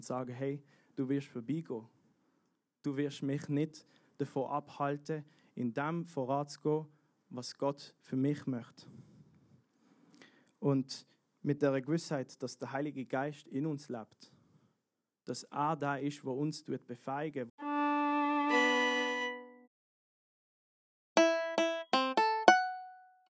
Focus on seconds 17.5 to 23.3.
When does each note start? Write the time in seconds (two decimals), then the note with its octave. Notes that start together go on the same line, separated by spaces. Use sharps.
17.63 D4
18.49 B3 B5
21.17 E4
21.58 E4
21.93 C4
22.17 A4
22.48 F#5